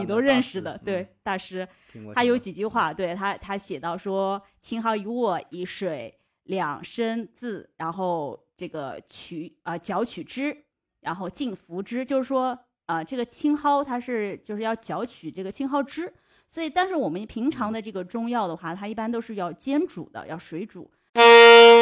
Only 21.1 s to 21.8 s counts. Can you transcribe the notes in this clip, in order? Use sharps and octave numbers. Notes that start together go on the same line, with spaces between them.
A#3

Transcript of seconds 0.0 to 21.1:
你都认识的，对大师，他有几句话，对他他写到说：青蒿一握以水两升渍，然后这个取啊搅取汁，然后浸服之，就是说啊这个青蒿它是就是要搅取这个青蒿汁，所以但是我们平常的这个中药的话，它一般都是要煎煮的，要水煮，